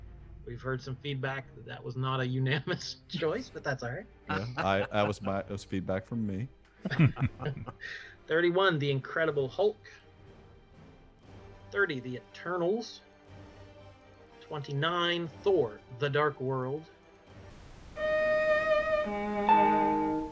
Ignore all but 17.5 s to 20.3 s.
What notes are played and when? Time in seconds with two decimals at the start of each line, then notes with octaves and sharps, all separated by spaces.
17.99 D#5
19.07 G#3
19.49 D#3 A5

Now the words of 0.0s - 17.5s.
We've heard some feedback that that was not a unanimous choice, but that's all right. Yeah, I that was my that was feedback from me. 31, The Incredible Hulk. 30, The Eternals. 29, Thor, The Dark World.